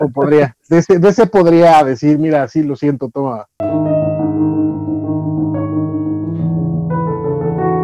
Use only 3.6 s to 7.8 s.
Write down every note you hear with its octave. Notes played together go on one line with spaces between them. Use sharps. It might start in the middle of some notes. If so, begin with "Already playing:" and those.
Already playing: G#2 E5
D#3
D#3 D#5
G#2
G#2
D#3
D#3
G#2
G#2
D#3
D#3
G#2
G#2 C#5
D#3
D#3
G#2
E3
E2
C#3
E2
E3 B4
E2 A4
C#3 A4
E2 A4
E3 F#4